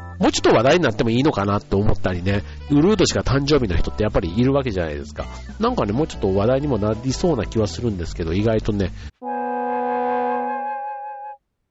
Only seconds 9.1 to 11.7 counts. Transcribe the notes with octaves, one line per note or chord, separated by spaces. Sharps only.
B3 C5 C#5 G#5